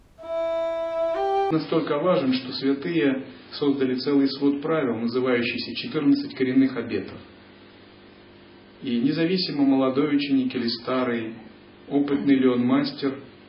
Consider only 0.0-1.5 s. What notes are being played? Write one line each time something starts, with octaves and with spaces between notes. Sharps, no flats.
E4
G4